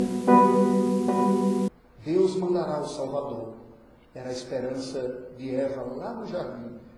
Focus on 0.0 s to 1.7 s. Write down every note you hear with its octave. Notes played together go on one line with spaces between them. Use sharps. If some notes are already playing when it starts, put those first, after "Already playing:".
Already playing: G3 B3 F#4 B4
G3 B3 F#4 B4
G3 B3 F#4 B4